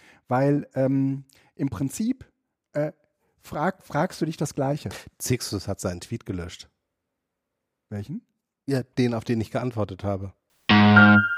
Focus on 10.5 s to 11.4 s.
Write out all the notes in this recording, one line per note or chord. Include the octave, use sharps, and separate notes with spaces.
G#2
F6 G6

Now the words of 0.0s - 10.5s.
Weil ähm, im Prinzip äh, frag, fragst du dich das Gleiche. Zixus hat seinen Tweet gelöscht. Welchen? Ja, den, auf den ich geantwortet habe.